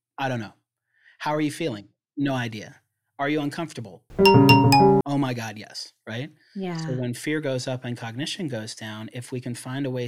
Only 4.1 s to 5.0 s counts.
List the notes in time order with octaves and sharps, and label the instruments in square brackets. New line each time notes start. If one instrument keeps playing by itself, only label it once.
[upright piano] G3
[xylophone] A#5
[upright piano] C#3
[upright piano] C#3 [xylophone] A#5
[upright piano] C#3
[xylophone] G#5
[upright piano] G3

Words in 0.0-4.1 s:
I don't know. How are you feeling? No idea. Are you uncomfortable?